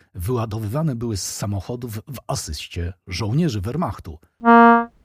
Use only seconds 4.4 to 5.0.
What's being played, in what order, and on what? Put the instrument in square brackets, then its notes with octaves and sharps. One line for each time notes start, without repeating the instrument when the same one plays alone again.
[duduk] A#3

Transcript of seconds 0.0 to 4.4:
wyładowywane były z samochodów w asyście żołnierzy Wehrmachtu.